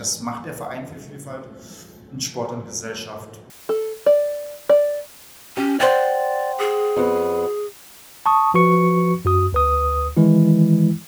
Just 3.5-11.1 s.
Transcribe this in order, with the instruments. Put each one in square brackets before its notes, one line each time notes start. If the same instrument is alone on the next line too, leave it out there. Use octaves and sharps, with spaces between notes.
[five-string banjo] A4
D5
D5
[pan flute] C#4 [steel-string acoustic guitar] G4
[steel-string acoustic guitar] C5 F#5 G5 [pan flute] D5
[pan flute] G#4
[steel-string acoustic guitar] F2 B3
[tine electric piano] A5 C#6 D#6
F3 F#4 B4 C#6 C#7
F#2 F#4 D#6
D2 B4 D#6
D#3 E3 G#3 E4